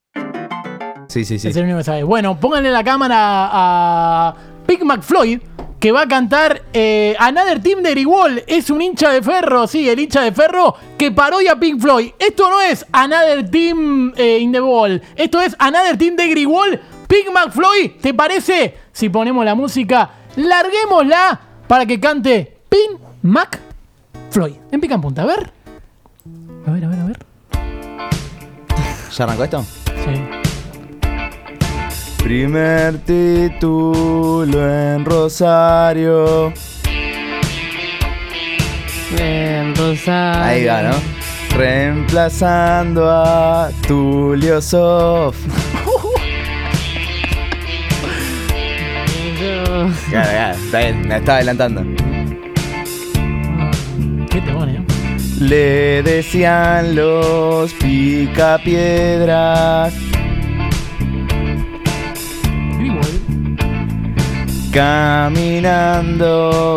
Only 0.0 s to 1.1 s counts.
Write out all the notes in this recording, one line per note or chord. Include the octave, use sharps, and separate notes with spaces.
D#2 C3 E3 G#3 C4 D4
D#3 E3 G3 A#3 F4 F#4
F3 A#3 F#5 A5 C6
B2 D#3 F#3 A4 B4
A#3 G#4 C#5 F5 G5 A5
C#3